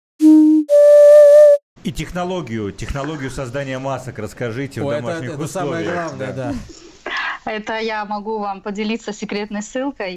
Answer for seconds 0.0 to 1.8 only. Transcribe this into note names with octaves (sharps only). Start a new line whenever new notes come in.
D#4
D5